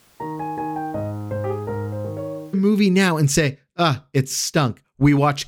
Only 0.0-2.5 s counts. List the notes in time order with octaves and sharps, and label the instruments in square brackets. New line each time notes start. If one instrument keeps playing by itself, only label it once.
[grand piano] D#3 A#5
G#5
D#3 G#5
G5
G#2 D#5
G#2 C5
G4
G#4
G#2 A#4
C5
D#3
C#5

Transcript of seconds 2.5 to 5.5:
movie now and say, ah, it stunk. We watch